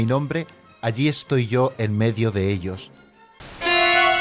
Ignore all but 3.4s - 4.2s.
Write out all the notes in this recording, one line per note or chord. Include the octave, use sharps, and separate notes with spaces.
F4 E5 F#5 C#6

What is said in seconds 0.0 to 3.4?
mi nombre, allí estoy yo en medio de ellos.